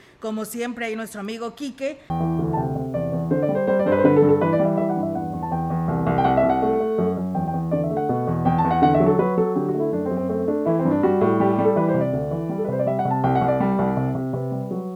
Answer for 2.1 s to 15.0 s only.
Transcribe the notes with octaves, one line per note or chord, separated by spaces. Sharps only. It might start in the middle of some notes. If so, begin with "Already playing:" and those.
Already playing: E2 G5
E3
D2
A5
C3 G5
C3
E2 D5
E2
D3 C5
D5
G3
C5
G3 C5
D5
G2 C5
B4
C5
D3 B4
A4
G2
A4
E3 B4
D5
G3
E5
E3 E5
F#5
G2
E5
E2 F#5
E2
A5
E2 G5
E2
C2
C2
G5
C2 F#5
E5
C2
F#5
A3
A3
F#2
F#2
E2 G5
G5
E2
D3 D5
E5
A3
F#5
B2
E2
E2 G5
A5
E2
F#5
D3 F#5
E5
F#3
A4
F#3 B4
F#3 A4
D3 G4
F#4
A3
E4
F#2 D4
C4
F#2
C4
A3 C4
A3 D4
E3 E4
C4
G2
D4
G3 F#4
A2
G3 G4
G4
G3
A4
E3 B4
C5
C3
D5
D2
E3
G3
A4
B4
C3 C5
D5
G3 E5
F#5
C3
A5
C2 G5
F#5
C2
D5
G3
C2
C3
C3
C3 B4
G3
F#3